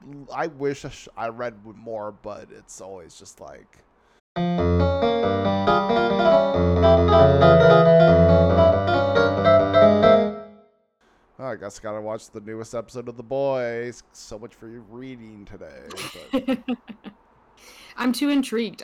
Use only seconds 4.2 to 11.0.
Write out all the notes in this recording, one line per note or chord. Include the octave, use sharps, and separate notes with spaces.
F3
F2
C#4
A#3
G2
G3
G3 F4 G#4
A#3
F4
G3
F4
E4
C#4
F2
F2
E4 G4
F2
G#4
E4 G4
C#3
E3 F4 G#4
E3 A#4
F4 G#4
E3
F4
F2
C#4
G2
E4
G2
F4
C#4
G2 A#4 C#5
G2
C5 E5
G2
C5 E5
G#3
A#3 C5 E5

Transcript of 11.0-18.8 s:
oh, I guess I gotta watch the newest episode of The Boys. So much for your reading today. But I'm too intrigued.